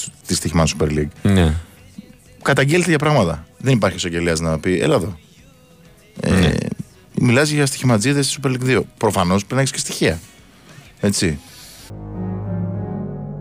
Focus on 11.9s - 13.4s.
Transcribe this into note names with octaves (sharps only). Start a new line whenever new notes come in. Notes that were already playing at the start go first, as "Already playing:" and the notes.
Already playing: G#1 G#2
F#3 G#3
F3 G3
G1 G2 F#3 G#3